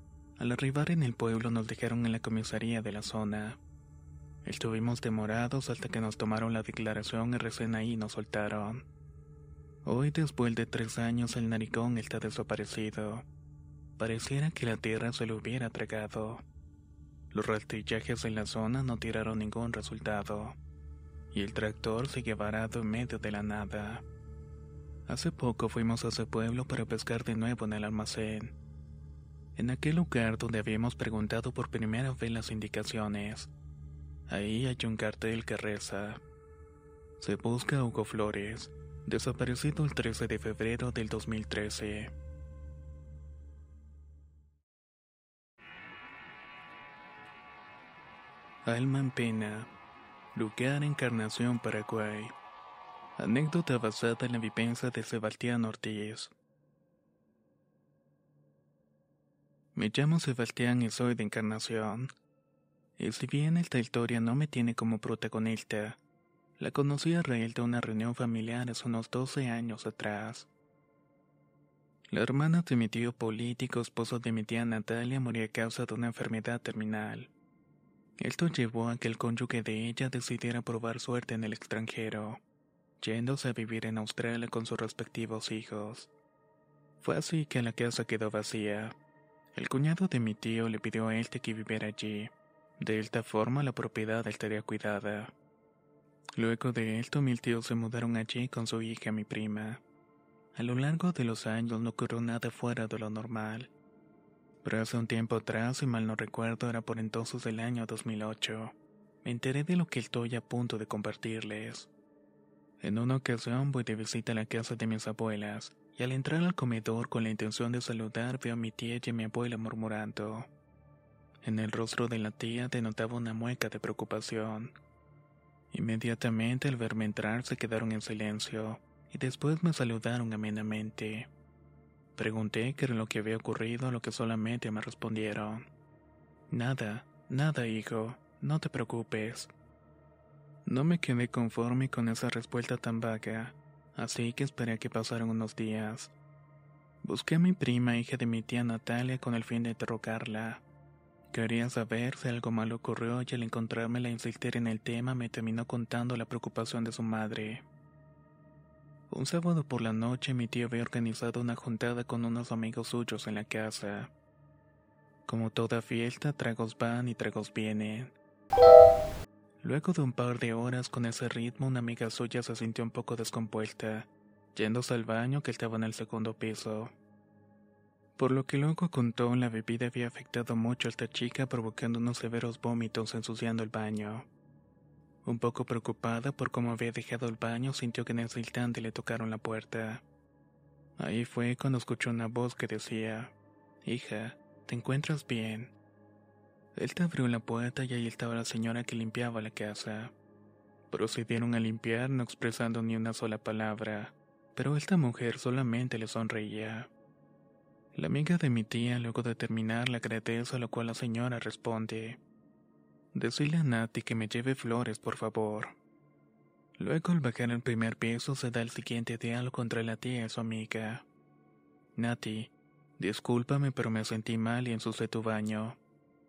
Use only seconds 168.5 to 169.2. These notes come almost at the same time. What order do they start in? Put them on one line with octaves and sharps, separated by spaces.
G5 B4 E5 D#5